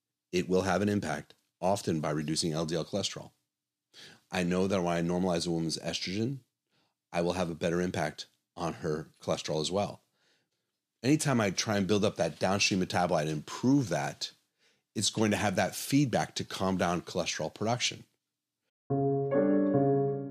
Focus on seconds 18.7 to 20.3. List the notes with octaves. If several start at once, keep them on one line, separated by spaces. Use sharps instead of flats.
C#3
G3 D4 A4 C#5
C#3